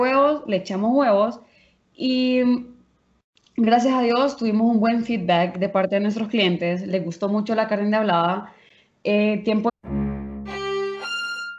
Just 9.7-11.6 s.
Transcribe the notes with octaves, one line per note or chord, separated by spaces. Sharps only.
C#2
G4
F6